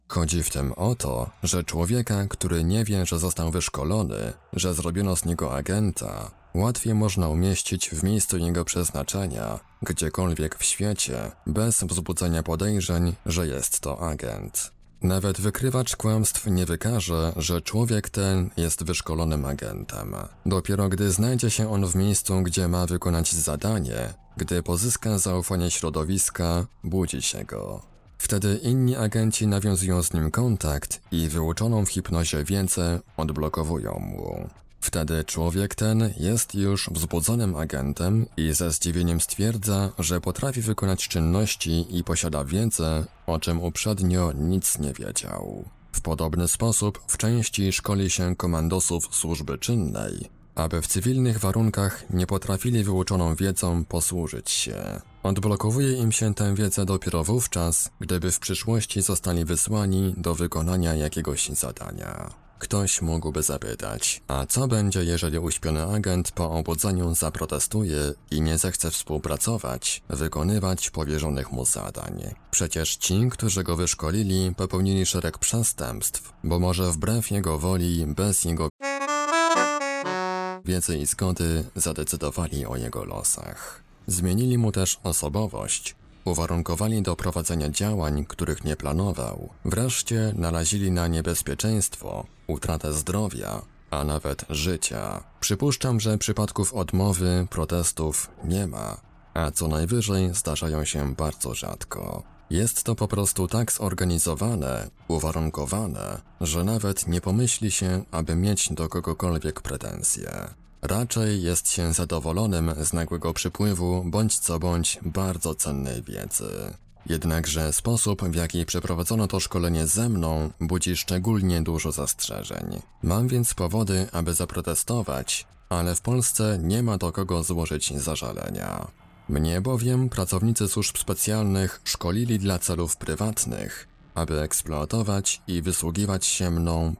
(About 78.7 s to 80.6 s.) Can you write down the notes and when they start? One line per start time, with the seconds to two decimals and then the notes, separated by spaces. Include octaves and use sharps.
78.82 C#4
78.99 C#4
79.07 D4
79.26 D4
79.31 E4
79.49 E4
79.55 F#3 B3 D4
79.80 C#4
80.04 D3 F#3